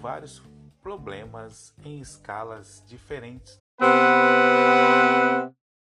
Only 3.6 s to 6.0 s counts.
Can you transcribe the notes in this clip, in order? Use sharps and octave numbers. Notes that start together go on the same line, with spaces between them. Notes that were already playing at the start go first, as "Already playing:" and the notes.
C3 B3 C4 B4 F#5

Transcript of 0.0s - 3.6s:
vários problemas em escalas diferentes